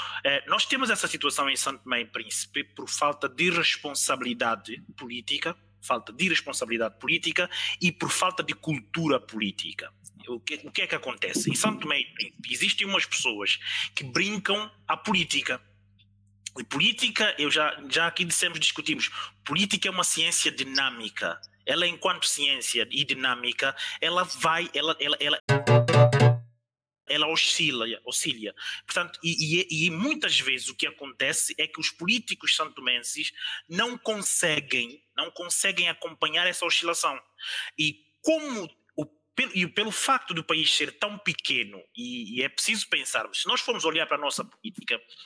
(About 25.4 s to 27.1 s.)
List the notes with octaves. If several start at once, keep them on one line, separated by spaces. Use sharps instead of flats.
C#3
B2 D3
E3
B2 D3
C#3
B2 D3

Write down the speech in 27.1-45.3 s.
ela oscila, oscila. Portanto, e, e, e, muitas vezes o que acontece é que os políticos santomenses não conseguem, não conseguem acompanhar essa oscilação. E como o, pelo, e pelo facto do país ser tão pequeno, e, e é preciso pensarmos, se nós formos olhar para a nossa política,